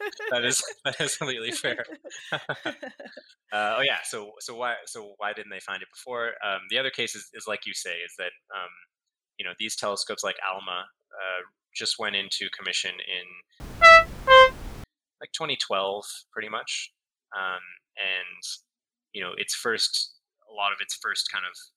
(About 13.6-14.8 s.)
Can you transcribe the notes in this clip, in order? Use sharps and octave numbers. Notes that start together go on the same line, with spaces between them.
E5
C5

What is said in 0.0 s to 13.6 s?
that is that is completely fair. uh, oh yeah. So so why so why didn't they find it before? Um, the other case is, is like you say is that um, you know these telescopes like ALMA uh, just went into commission in